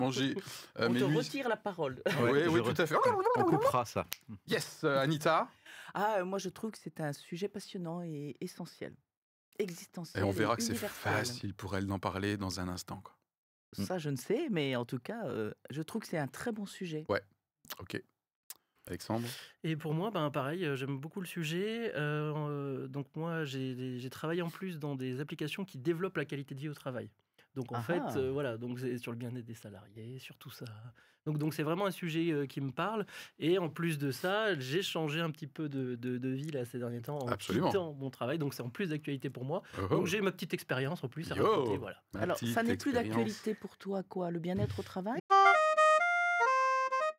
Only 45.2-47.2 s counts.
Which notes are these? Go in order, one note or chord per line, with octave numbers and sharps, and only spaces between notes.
G4
F5
D#5
D#5
F5
A#4
C5
C5
D#5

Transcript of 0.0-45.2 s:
Bon, j'ai. euh, on mais te lui- retire la parole. Oui, oui, tout à fait. On coupera ça. Yes, euh, Anita. Ah, euh, moi je trouve que c'est un sujet passionnant et essentiel. Existentiel. Et on verra que c'est facile pour elle d'en parler dans un instant. Quoi. Ça, je ne sais, mais en tout cas, euh, je trouve que c'est un très bon sujet. Ok. Alexandre? Et pour moi, ben pareil, euh, j'aime beaucoup le sujet. Euh, donc moi, j'ai j'ai travaillé en plus dans des applications qui développent la qualité de vie au travail. Donc en Ah fait, ah. euh, voilà, donc c'est sur le bien-être des salariés, sur tout ça. Donc donc c'est vraiment un sujet euh, qui me parle. Et en plus de ça, j'ai changé un petit peu de, de, de vie là ces derniers temps en Absolument. quittant mon travail. Donc c'est en plus d'actualité pour moi. Oh, Donc j'ai ma petite expérience en plus à Yo. raconter. Voilà. ma Alors, ça n'est plus d'actualité pour toi, quoi Le bien-être au travail?